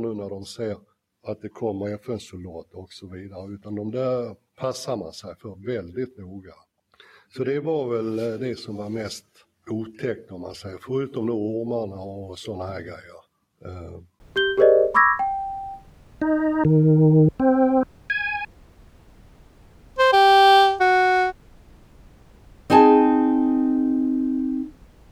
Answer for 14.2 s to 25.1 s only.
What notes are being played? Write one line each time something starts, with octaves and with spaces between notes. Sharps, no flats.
G4 G6 G7
G4 G#4 A#4 C5 D5 D#5
B5 C#6 D6 E6 G#6 A#6
G5
D#4
D#3
C4
G#5
C5
G4
F#4
C4 D#4 G#4 G#5 A5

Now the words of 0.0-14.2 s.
nu när de ser att det kommer FN-soldater och så vidare, utan de där passar man sig för väldigt noga. Så det var väl eh, det som var mest otäckt om man säger, förutom då ormarna och sådana här grejer. Eh,